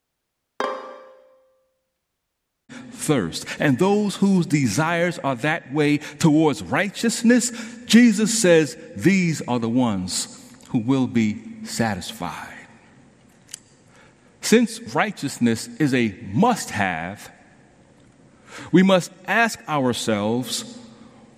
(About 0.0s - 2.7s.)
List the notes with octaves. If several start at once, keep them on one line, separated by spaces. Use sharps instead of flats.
C5 D5